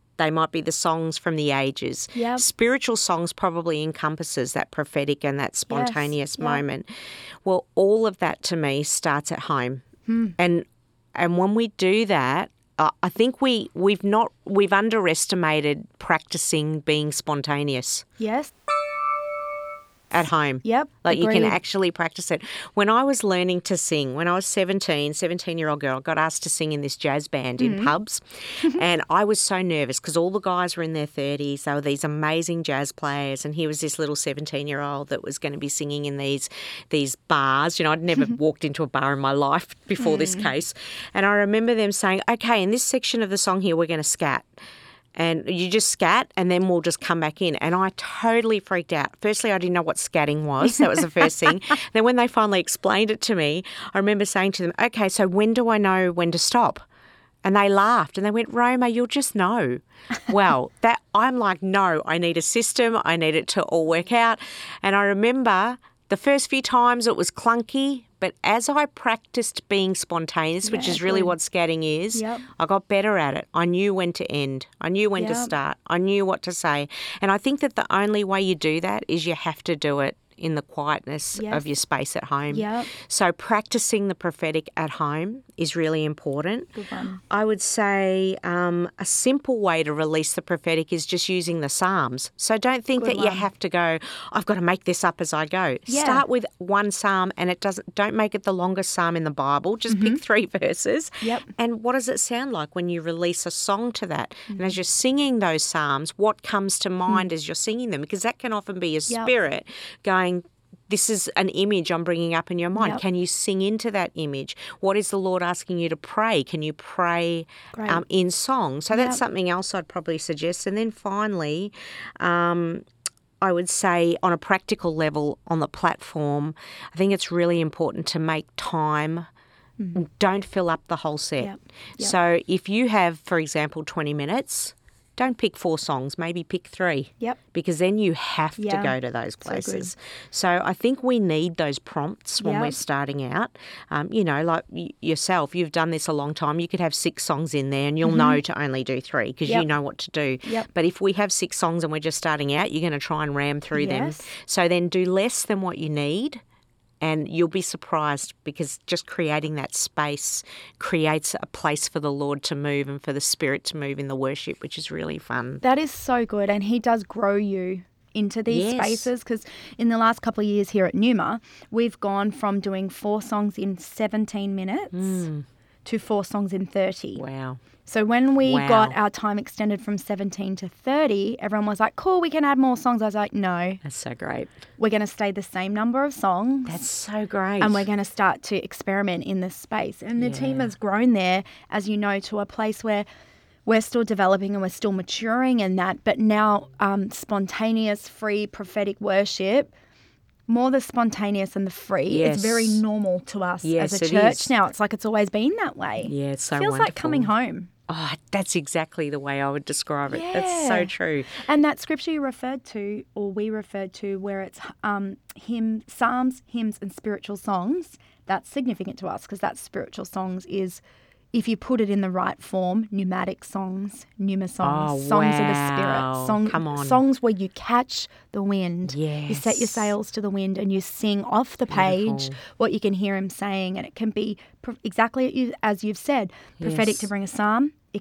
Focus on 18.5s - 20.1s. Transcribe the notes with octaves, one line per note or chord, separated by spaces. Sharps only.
D5 D6 E6 C#7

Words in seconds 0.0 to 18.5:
They might be the songs from the ages. Yep. Spiritual songs probably encompasses that prophetic and that spontaneous Yep. moment. Well, all of that to me starts at home. Hmm. And and when we do that, I think we we've not we've underestimated practicing being spontaneous Yes.